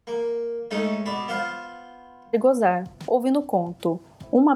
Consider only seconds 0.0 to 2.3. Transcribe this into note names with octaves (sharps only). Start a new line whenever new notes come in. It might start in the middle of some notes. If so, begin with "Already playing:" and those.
A#3
G#3 A3 C#4 D#4 C#5
B2 D5 B5 D6
B3 F4 C5 F5